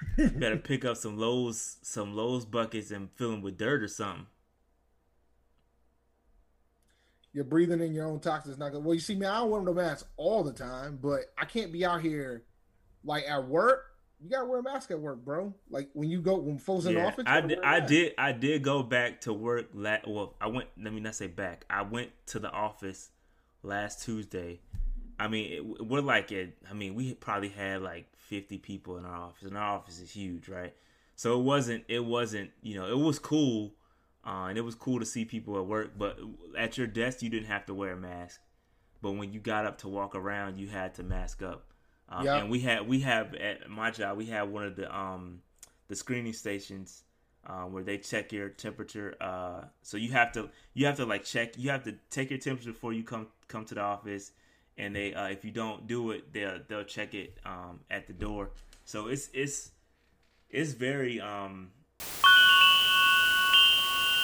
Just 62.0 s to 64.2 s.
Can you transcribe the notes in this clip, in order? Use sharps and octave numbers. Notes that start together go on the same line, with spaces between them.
C#6 F#6 G7
F#7
F7
E7 F#7
F7 G7